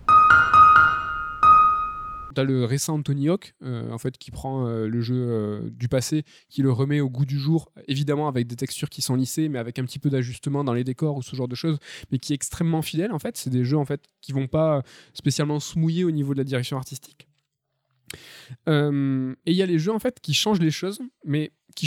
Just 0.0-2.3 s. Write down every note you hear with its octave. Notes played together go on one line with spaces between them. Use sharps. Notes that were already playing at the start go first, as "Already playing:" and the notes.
D#6
F6
D#6
F6
D#6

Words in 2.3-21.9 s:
T'as le récent Tony Hawk, euh, en fait, qui prend le jeu du passé, qui le remet au goût du jour, évidemment avec des textures qui sont lissées, mais avec un petit peu d'ajustement dans les décors ou ce genre de choses, mais qui est extrêmement fidèle. En fait, c'est des jeux en fait qui vont pas spécialement se mouiller au niveau de la direction artistique. Euh, et il y a les jeux en fait qui changent les choses, mais qui